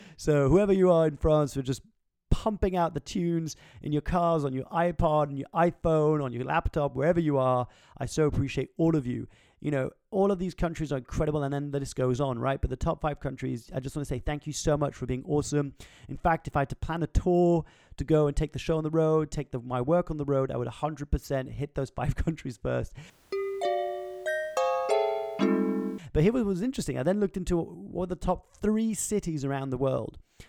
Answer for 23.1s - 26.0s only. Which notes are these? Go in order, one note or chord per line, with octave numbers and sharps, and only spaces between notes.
G4
F#4 D5 F5
D#5 G6 A#6
C5 F5 G#5 C#6 D#6
G#4 A4 C#5 E5 G5 A5
G3 G#3 C4 D#4 F4 A4